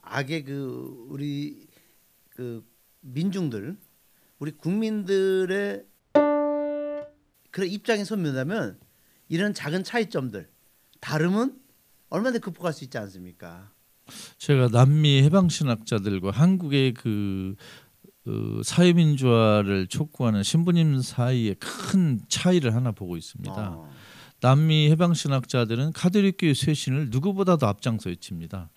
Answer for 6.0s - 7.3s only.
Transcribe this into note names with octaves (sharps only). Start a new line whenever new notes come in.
D4